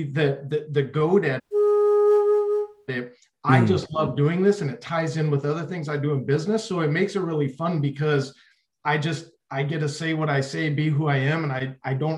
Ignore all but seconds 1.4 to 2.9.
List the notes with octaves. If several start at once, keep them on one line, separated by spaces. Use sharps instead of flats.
G#4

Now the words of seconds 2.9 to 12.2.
it. I mm. just love doing this, and it ties in with other things I do in business. So it makes it really fun because I just I get to say what I say, be who I am, and I I don't